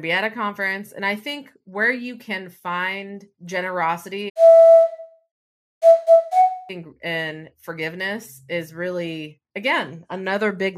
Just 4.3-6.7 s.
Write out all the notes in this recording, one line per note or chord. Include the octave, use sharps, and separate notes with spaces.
E5
E5
E5
F#5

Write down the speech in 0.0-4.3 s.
to be at a conference. And I think where you can find generosity